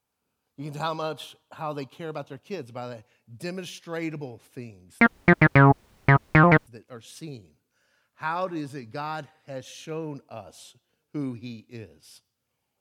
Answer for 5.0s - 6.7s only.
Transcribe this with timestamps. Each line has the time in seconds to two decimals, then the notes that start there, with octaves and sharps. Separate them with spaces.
5.01 A#3
5.28 F3
5.41 D#3
5.55 C#3
6.08 C#3
6.35 D#3
6.43 F3
6.52 D#3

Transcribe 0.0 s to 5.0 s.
You can tell how much how they care about their kids by the demonstrable things